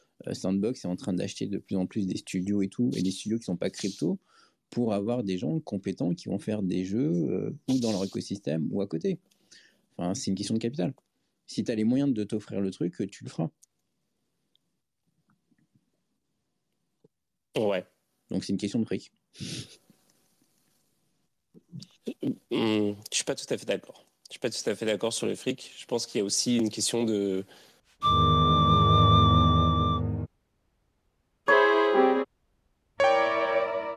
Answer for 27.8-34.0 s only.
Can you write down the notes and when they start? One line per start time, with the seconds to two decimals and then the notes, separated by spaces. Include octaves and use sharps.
28.02 E2 G#2 D#3 D6
31.48 E4 G#4 C5 C#5 B5
31.93 G3 C4 G4
33.00 E4 A#4 C#5 D5 G5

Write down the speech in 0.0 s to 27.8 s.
Sandbox est en train d'acheter de plus en plus des studios et tout, et des studios qui ne sont pas crypto, pour avoir des gens compétents qui vont faire des jeux ou dans leur écosystème ou à côté. Enfin, c'est une question de capital. Si tu as les moyens de t'offrir le truc, tu le feras. Ouais. Donc c'est une question de prix. Je suis pas tout à fait d'accord. Je suis pas tout à fait d'accord sur le fric. Je pense qu'il y a aussi une question de,